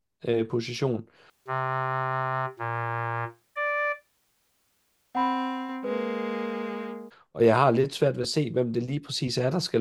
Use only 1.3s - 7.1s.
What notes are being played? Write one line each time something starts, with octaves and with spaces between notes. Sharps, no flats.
C3
A#2
D5
C4 F#5 B5
G#3 A#3 B4